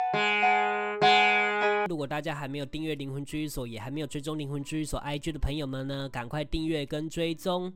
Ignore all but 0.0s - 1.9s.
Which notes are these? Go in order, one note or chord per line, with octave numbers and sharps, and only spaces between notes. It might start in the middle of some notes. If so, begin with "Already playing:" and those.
Already playing: B4 F#5 A5
G#3
B4 F#5 A5
G#3 B4 F#5 A5
G#4 D#5 G#5 B5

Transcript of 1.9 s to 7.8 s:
如果大家还没有订阅灵魂居所，也还没有追踪灵魂居所 IG 的朋友们呢，赶快订阅跟追踪。